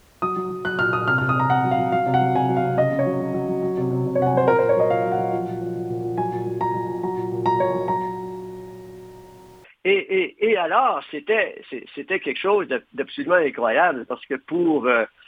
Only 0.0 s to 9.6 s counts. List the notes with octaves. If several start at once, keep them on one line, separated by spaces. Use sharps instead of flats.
F#3 D#6
F#3
F#3
F#3 F#6
A#2 F6
A#2 D#6
C3 F6
F6
C3
D#6
C3 A#5
C3 F#5
F#3
F5
F#3
F#3 F5
C3
F#5
F#3
C3 G#5
F#3
F5
C3
C#3 D#5
C#3
C#5
F#3
F#3
F#3
F#3
F#3
C3
C3
C3
C#5
C3 F#5
G#5
F#3 C5
A#2 A#4
C5
A#2
C#5
F#3 D#5
A#2 F5
F#3
F#5
F#3
F3
A#2
F3
A#2
A#2
F3
F#3 G#5
A#2
F#3
F#3 A#5
F#3
A#2
F#3 A#5
A#2
A#2
F#3 A#5
A#2 C#5
F#3
F#3 A#5